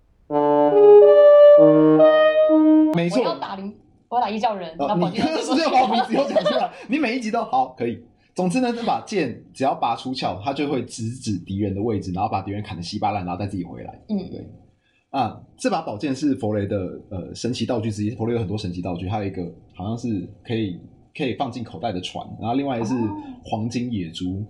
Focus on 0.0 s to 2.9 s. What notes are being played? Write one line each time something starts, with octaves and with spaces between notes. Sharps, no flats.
D3
G#4
D5
D#3
D#5
D#4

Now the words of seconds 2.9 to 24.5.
没错，我要打零，我要打一叫人。呃、你是不是要把我名字又讲出来？你每一集都好，可以。总之呢，这把剑只要拔出鞘，它就会直指敌人的位置，然后把敌人砍得稀巴烂，然后再自己回来。嗯，对。啊，这把宝剑是佛雷的呃神奇道具之一。佛雷有很多神奇道具，还有一个好像是可以。可以放进口袋的船，然后另外是黄金野猪。